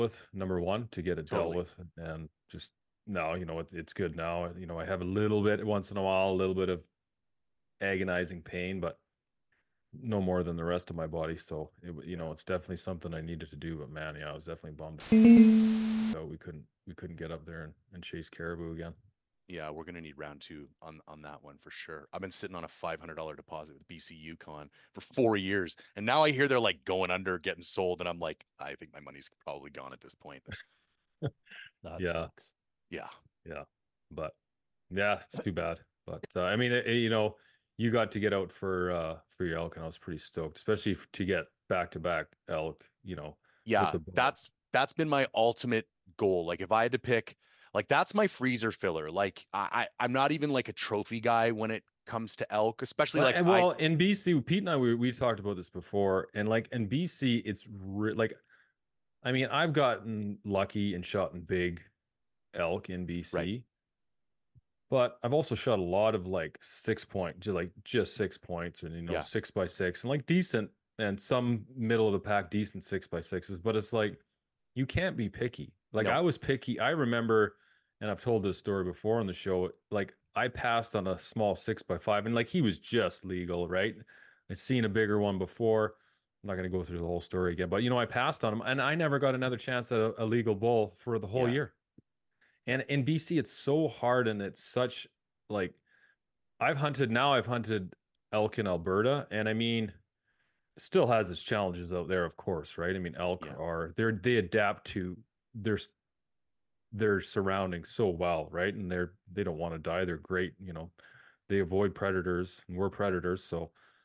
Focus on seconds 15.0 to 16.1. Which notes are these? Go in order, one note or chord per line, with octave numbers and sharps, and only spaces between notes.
A3
A#3
A3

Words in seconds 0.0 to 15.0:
with. Number one, to get it Totally. dealt with, and just now, you know, it, it's good now. You know, I have a little bit once in a while, a little bit of agonizing pain, but no more than the rest of my body. So it, you know, it's definitely something I needed to do. But man, yeah, I was definitely bummed